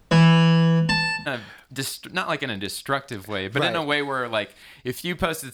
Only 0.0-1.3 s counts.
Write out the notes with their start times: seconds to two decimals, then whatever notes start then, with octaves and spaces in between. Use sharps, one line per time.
0.11 E3
0.89 A5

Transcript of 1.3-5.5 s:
a dist- not like in a destructive way, but in a way where like if you posted